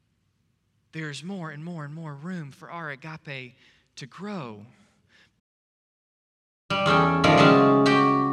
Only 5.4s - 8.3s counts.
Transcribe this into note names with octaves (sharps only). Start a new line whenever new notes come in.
G3
E2 C#4 A4 G5
D#3 F3 G3 A3 F4 A#4
C#3 F#3 G#3 C#4 A5
F#4 G4 G5